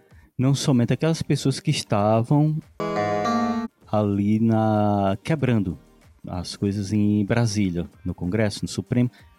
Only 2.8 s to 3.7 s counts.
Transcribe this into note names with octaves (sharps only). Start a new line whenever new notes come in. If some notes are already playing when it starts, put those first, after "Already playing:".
Already playing: E3 G#3
G#2
A3 A#3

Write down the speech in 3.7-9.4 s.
ali na quebrando as coisas em Brasília, no Congresso, no Supremo,